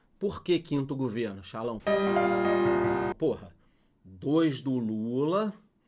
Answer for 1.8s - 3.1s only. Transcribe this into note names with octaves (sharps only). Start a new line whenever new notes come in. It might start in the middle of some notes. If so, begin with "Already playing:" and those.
G3 D#5
A#2
F5
A#2
A#2 D#5
C2
C2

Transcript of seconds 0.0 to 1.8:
Por que quinto governo, Xalão?